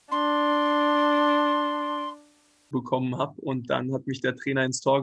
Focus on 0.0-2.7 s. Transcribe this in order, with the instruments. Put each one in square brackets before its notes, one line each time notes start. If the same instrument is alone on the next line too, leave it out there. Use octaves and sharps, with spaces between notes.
[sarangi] D4 [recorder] C6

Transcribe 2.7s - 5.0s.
bekommen habe und dann hat mich der Trainer ins Tor